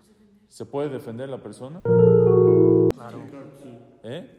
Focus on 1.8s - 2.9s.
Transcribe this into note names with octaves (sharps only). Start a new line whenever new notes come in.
A#2 F3 A#4
A4
G#4
F#4
E4